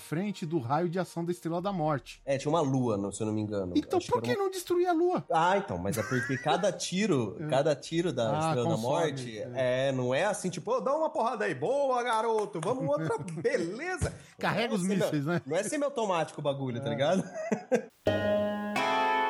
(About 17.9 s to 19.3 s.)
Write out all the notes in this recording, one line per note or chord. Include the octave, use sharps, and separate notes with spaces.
G#3 D#5
C4 E4 F#4 G#4 A4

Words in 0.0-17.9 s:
frente do raio de ação da Estrela da Morte. É, tinha uma lua, não- se eu não me engano. Então Acho por que que era um- não destruir a lua? Ah, então, mas é porque cada tiro, cada tiro da Ah, Estrela da consome, Morte é. não é assim, tipo, "Ô, dá uma porrada aí, boa, garoto, vamos outra, beleza. Carrega Não é os semi- mísseis, né? Não é semiautomático o bagulho, tá ligado?